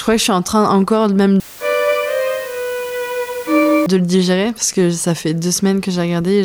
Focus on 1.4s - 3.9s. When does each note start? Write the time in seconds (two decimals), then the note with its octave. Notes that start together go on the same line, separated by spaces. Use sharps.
1.61 B4 D5
2.06 C5 D#5
2.43 B4
3.46 D#4 D5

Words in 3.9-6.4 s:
de le digérer parce que ça fait deux semaines que j'ai regardé et